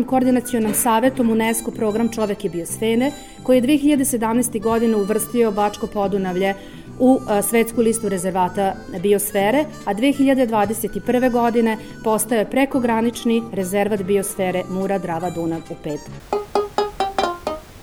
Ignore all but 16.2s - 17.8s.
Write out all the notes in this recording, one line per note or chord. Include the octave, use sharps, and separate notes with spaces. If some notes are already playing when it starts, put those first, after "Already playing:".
G#4
G#4
G#4
G4
G4
F4
D#4